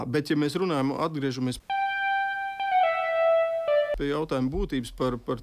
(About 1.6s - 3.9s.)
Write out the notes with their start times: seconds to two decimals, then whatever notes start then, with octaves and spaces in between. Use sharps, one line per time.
1.70 G5
2.60 G5
2.71 F#5
2.83 E5
3.68 D5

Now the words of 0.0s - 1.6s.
Bet, ja mēs runājam, atgriežamies